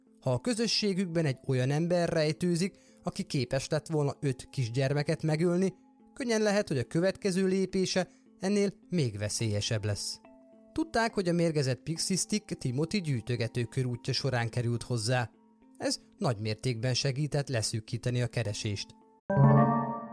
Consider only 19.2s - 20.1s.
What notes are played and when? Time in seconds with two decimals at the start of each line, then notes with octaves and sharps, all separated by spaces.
19.30 G3
19.37 C#3
19.44 A3
19.51 D3
19.57 A#3